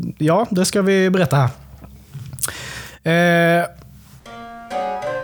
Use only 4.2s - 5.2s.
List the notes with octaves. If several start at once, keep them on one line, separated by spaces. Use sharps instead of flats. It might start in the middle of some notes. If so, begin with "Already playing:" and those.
A#3
G3 C#4 F#4 G#4
D3 C5